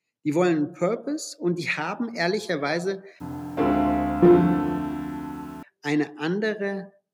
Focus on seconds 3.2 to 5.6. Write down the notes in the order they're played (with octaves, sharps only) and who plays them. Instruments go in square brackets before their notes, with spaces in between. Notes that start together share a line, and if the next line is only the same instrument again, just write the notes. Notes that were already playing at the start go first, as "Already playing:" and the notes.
Already playing: [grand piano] F1 F2 D3
D2 D3 G#3 C4 F4
[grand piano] F2 D3 A3 [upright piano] F3